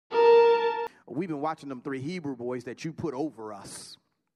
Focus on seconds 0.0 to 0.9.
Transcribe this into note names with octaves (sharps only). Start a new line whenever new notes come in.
A#4 A5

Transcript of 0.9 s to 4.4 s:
we've been watching them three Hebrew boys that you put over us.